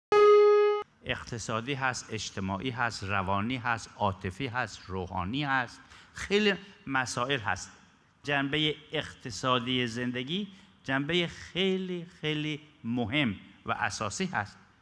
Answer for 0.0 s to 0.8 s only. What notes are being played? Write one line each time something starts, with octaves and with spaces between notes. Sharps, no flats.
G#4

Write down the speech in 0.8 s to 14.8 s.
اقتصادی هست، اجتماعی هست، روانی هست، عاطفی هست، روحانی هست خیلی مسائل هست. جنبه اقتصادی زندگی جنبه خیلی خیلی مهم و اساسی هست.